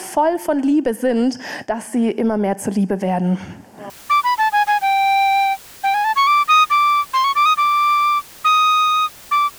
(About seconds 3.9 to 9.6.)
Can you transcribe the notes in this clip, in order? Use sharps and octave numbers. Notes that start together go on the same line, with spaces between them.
D6
B5
A5
G#5
G#5
G5
G5
G#5
A5
C#6
D6
D#6
D6
C6
C#6
D6
D#6
D6
D#6
D6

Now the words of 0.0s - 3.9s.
voll von Liebe sind, dass sie immer mehr zur Liebe werden.